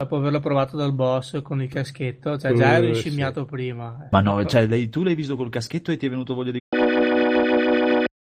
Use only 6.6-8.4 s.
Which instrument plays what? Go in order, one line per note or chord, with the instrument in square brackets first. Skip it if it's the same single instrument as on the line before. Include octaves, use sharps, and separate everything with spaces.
[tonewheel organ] B3 D#4 F#4 B4 D5 G#5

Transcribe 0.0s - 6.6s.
dopo averlo provato dal boss con il caschetto, cioè già Eh, ero sì. inscimmiato prima. Ma no, cioè lei- tu l'hai visto col caschetto e ti è venuto voglia di